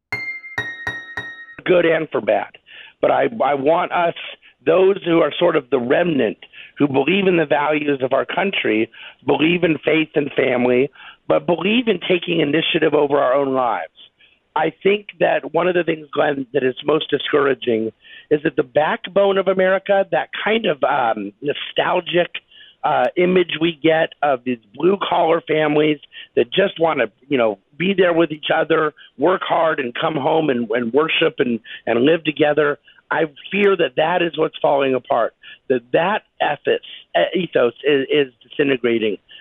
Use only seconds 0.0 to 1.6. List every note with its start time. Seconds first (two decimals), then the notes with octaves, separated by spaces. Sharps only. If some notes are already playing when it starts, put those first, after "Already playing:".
0.12 C7
0.58 A#6
0.87 A#6
1.17 A#6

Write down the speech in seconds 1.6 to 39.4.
good and for bad. But I, I want us, those who are sort of the remnant, who believe in the values of our country, believe in faith and family, but believe in taking initiative over our own lives. I think that one of the things, Glenn, that is most discouraging is that the backbone of America, that kind of um, nostalgic uh, image we get of these blue collar families that just want to, you know, be there with each other, work hard, and come home and, and worship and, and live together. I fear that that is what's falling apart. That that ethos, ethos is, is disintegrating.